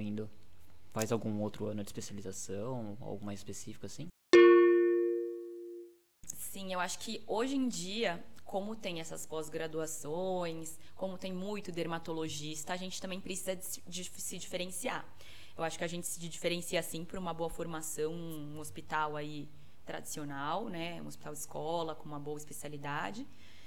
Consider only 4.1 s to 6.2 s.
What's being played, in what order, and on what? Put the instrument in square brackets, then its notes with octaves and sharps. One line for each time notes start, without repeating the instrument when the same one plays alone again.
[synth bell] F4 A#4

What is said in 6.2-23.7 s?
Sim, eu acho que hoje em dia, como tem essas pós-graduações, como tem muito dermatologista, a gente também precisa de, de se diferenciar. Eu acho que a gente se diferencia assim por uma boa formação, um hospital aí tradicional, né, um hospital escola com uma boa especialidade,